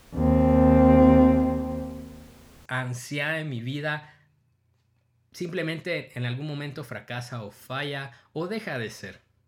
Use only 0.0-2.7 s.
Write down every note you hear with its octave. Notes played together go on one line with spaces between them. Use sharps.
D#2 C4